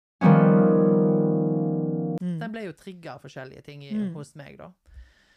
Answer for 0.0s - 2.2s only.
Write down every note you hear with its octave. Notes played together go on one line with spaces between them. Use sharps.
D#3 F3 G3 B3 C#4